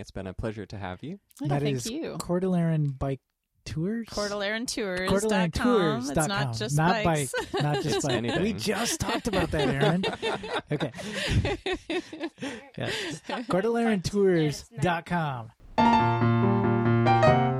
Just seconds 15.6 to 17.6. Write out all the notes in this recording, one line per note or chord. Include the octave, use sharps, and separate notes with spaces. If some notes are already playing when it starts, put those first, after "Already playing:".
A#3 A5
A#5
A5
A#2
A#2
G3
A#2
A#2
A#3 G5
D#5
C3 F#5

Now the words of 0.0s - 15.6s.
It's been a pleasure to have you. Yeah, That thank is you. Cordilleran Bike Tours. Tours. CordilleranTours.com. It's not just not bikes. bike, not just It's bike. anything. We just talked about that, Aaron. okay. Yes. CordilleranTours.com.